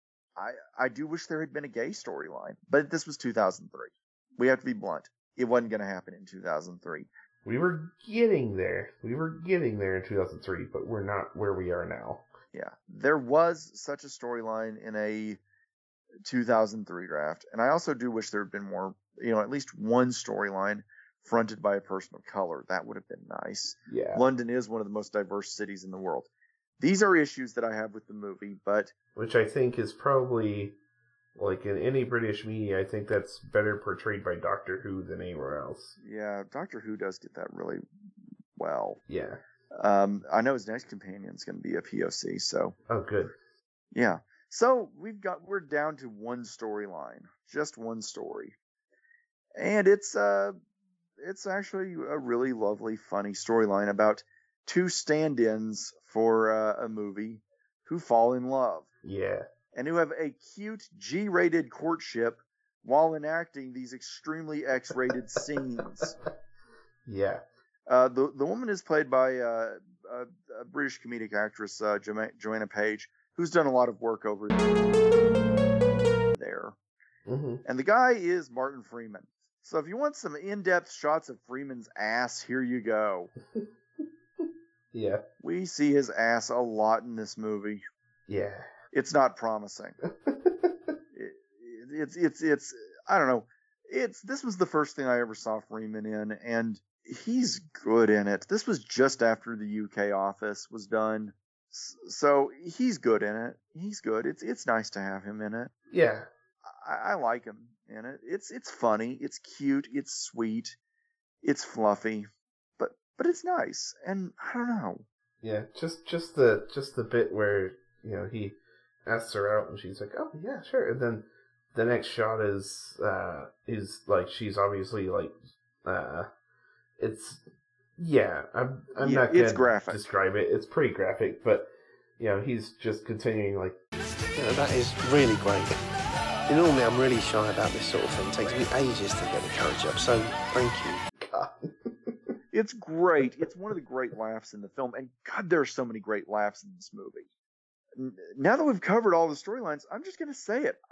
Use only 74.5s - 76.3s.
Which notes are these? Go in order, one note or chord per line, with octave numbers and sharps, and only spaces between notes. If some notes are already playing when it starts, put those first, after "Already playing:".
Already playing: A#1 A#2 F#3 A3
G#4
G#4
A4
A#4
C5
C#5
B4
B4
A#4